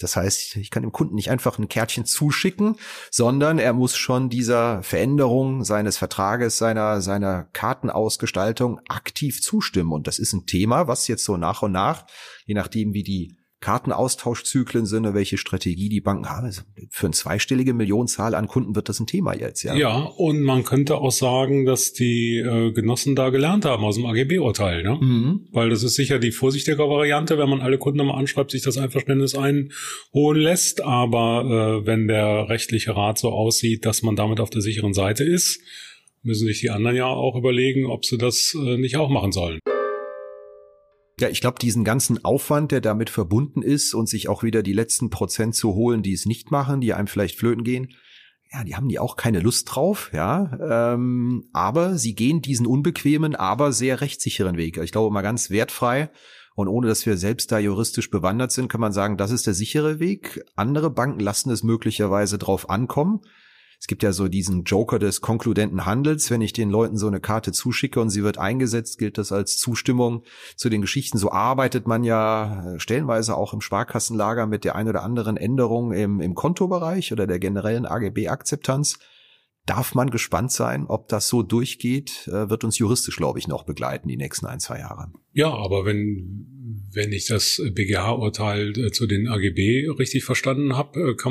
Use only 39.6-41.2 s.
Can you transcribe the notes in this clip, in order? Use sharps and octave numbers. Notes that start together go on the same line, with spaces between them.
G#4 C5 D5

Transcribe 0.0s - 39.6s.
Das heißt, ich kann dem Kunden nicht einfach ein Kärtchen zuschicken, sondern er muss schon dieser Veränderung seines Vertrages, seiner, seiner Kartenausgestaltung aktiv zustimmen. Und das ist ein Thema, was jetzt so nach und nach, je nachdem wie die Kartenaustauschzyklen sind oder welche Strategie die Banken haben. Also für eine zweistellige Millionenzahl an Kunden wird das ein Thema jetzt, ja. Ja, und man könnte auch sagen, dass die äh, Genossen da gelernt haben aus dem AGB-Urteil, ne? Mhm. Weil das ist sicher die vorsichtige Variante, wenn man alle Kunden nochmal anschreibt, sich das Einverständnis einholen lässt. Aber äh, wenn der rechtliche Rat so aussieht, dass man damit auf der sicheren Seite ist, müssen sich die anderen ja auch überlegen, ob sie das äh, nicht auch machen sollen.